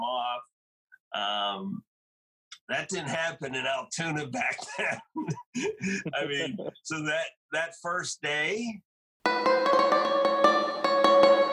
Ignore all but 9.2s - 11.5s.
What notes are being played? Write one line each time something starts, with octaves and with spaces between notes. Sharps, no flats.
B4
C5
C#5
C5
C#5
D5
C#5
C#5
D5
C#5
C#5
C#5